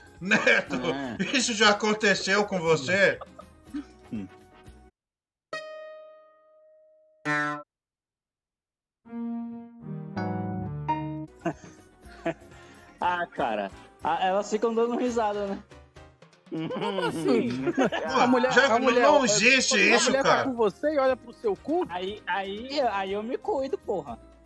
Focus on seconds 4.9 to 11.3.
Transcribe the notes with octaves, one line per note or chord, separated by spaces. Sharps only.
D#5
D3
A#3
D#3 G3
G#2 E3 F#3 F#5
D2 D3
D#4 A#5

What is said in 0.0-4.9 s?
Neto, isso já aconteceu com você?